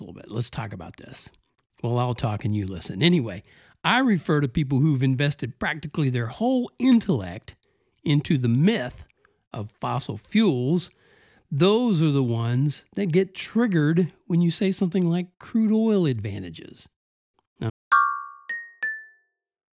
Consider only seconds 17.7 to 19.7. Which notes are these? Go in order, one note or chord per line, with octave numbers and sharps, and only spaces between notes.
C#6 D6 F6 G6
A#6
A6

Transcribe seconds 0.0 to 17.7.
a little bit. Let's talk about this. Well, I'll talk and you listen. Anyway, I refer to people who've invested practically their whole intellect into the myth of fossil fuels. Those are the ones that get triggered when you say something like crude oil advantages. I